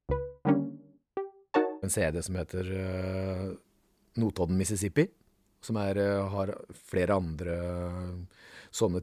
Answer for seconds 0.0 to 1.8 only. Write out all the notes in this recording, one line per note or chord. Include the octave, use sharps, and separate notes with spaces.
C#2 B4
D3 D#3 G3 A#3 C#4 D4
G4
D#4 F#4 A#4 C#5 A5